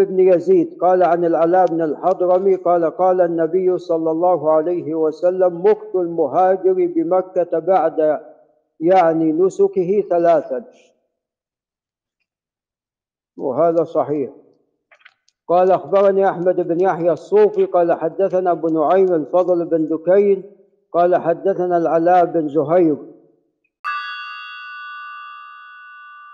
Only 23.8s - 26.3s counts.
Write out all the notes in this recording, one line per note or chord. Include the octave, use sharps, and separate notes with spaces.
D6 D#6 F#6 G#6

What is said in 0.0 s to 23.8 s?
بن يزيد قال عن العلاء بن الحضرمي قال قال النبي صلى الله عليه وسلم مكت المهاجر بمكة بعد يعني نسكه ثلاثا. وهذا صحيح. قال أخبرني أحمد بن يحيى الصوفي قال حدثنا أبو نعيم الفضل بن دكين قال حدثنا العلاء بن زهير